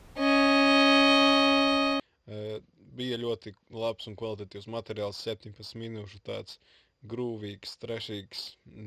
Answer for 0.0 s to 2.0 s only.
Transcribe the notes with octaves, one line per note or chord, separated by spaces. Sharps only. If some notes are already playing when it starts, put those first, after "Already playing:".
C#4 D#5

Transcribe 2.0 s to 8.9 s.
Uh, bija ļoti labs un kvalitatīvs materiāls, 17 minūšu tāds grūvīgs, trešīgs